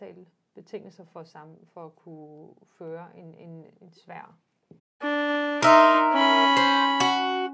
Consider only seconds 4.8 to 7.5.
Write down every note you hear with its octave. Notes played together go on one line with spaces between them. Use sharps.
D4
D#4 A#4 E5 C6
C#4 B5
C5
F#4